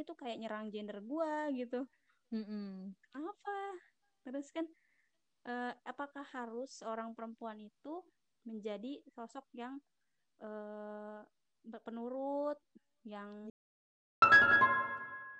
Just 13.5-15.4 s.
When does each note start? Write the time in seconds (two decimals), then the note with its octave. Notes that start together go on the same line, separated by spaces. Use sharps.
14.22 E6
14.32 G#6
14.42 F6
14.51 G#6
14.61 C6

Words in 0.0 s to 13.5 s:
itu kayak nyerang gender gua gitu. Mm-mm. apa? Terus kan eh, apakah harus seorang perempuan itu menjadi sosok yang eh, penurut yang